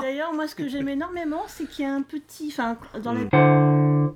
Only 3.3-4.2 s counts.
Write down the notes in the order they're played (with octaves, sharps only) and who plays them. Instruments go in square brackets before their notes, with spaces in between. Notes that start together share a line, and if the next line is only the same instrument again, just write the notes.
[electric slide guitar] D3 E4 C5 F#5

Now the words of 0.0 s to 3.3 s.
D'ailleurs, moi, ce que j'aime énormément, c'est qu'il y a un petit. Enfin, dans la Mm.